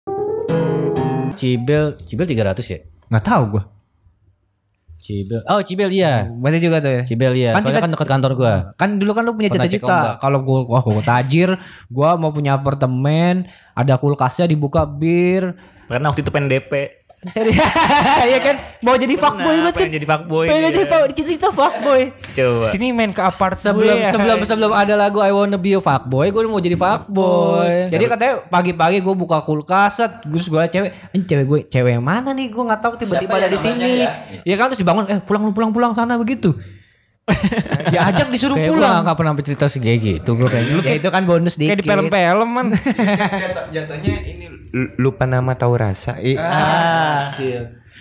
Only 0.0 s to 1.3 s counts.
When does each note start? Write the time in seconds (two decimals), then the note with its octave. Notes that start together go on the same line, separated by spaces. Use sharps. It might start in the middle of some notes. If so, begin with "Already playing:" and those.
0.07 G4
0.18 G#4
0.28 A4
0.38 A#4
0.48 C#3 E3 G#3 B4
0.60 A#4
0.67 G#4
0.72 A4
0.83 G#4
0.95 E2 C3 D#3 G4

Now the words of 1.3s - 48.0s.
Cibel, Cibel 300 ya? Gak tahu gue Cibel. Oh, Cibel iya. Berarti juga tuh ya Cibel iya. Kan Soalnya kita- kan dekat kantor gua. kan dulu kan lu punya cita-cita kalau gua wah gua tajir gua mau punya apartemen ada kulkasnya dibuka bir Karena waktu itu pengen DP. Serius. Iya kan? Mau jadi fuckboy banget kan? jadi fuckboy Pengen jadi fuckboy. Kita fuckboy. Coba. Sini main ke apart Sebelum gue. sebelum sebelum ada lagu I Wanna Be a Fuckboy, gue mau jadi fuckboy. Jadi katanya pagi-pagi gue buka kulkas, terus gue cewek, ini cewek gue, cewek yang mana nih? Gue nggak tahu tiba-tiba ada di sini. Ya? kan terus dibangun, eh pulang pulang pulang sana begitu. Diajak disuruh Kayak gue pulang. gak pernah cerita kayak gitu gue kayaknya. Ya itu kan bonus dikit. Kayak di film-film man. Jatuh- jatuhnya ini lu- lupa nama tahu rasa. Ah, iya.